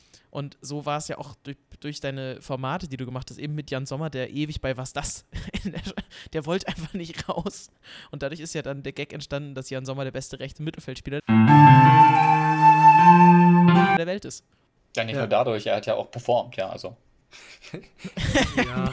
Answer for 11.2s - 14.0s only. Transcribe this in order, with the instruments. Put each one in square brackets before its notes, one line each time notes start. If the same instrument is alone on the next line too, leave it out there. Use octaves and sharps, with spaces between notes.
[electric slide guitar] A2
[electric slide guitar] D3 [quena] A5
[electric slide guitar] C3
D#3
D#3
[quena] G5
A5
[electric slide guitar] F3
F3
[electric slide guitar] G3 [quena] G5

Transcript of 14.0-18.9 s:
der Welt ist. Ja, nicht Ja. nur dadurch, er hat ja auch performt, ja, also. ja.